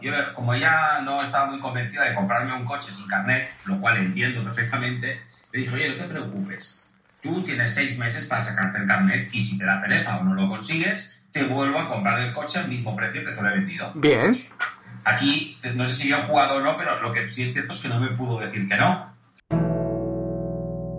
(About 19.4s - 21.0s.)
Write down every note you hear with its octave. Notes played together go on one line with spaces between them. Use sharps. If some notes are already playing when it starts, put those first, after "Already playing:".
B1 E3 A3